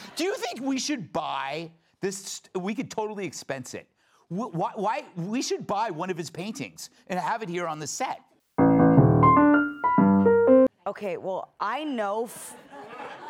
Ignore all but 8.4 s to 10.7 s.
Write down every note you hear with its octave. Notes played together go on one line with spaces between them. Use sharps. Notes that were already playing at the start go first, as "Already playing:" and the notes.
A1
A1
D#1
C6
D4
F6
B5
G2
A#4
C4